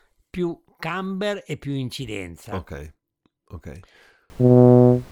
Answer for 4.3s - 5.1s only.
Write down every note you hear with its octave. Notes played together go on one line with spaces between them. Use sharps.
B2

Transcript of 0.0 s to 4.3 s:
più camber e più incidenza. Ok. Ok.